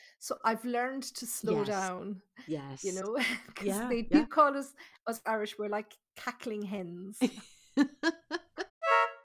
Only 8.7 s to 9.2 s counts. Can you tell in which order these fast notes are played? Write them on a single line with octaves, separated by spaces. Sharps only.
E5 C#5 A#4